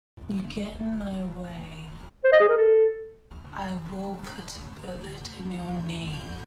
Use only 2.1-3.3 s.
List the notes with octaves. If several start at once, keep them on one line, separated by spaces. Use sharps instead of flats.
C5
D#5
G#4
A#4
A4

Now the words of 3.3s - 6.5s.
I will put a bullet in your knee.